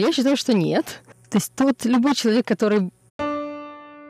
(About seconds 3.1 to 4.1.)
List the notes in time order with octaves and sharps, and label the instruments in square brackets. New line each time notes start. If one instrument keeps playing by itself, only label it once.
[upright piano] D4